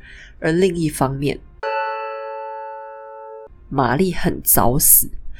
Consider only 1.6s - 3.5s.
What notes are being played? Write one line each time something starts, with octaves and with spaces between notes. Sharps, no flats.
A4 C#5 A5 F#6